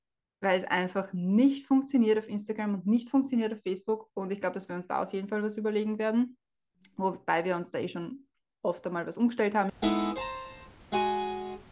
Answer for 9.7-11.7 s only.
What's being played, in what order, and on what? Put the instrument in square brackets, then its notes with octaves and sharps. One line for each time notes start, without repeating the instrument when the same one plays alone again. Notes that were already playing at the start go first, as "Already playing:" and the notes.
[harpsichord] G#3 B3 D#4 E4 A4
C5 A5 A#5
G#3 F#4 G#5